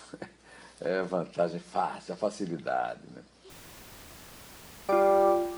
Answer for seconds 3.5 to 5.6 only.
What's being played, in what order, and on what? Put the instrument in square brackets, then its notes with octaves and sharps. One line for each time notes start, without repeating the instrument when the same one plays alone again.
[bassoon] G3 [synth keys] F4 D6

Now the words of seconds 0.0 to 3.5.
É a vantagem fácil, a facilidade, né?